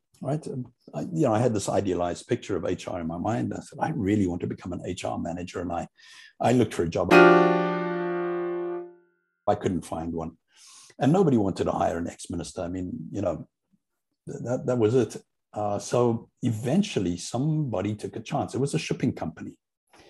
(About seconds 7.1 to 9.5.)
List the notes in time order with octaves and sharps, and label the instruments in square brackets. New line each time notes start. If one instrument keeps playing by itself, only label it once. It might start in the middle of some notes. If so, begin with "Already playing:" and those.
[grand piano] F3 D4 F#4 G4 F6 D#7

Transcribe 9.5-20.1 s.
I couldn't find one. And nobody wanted to hire an ex-minister. I mean, you know, that, that was it. Uh, so eventually somebody took a chance. It was a shipping company,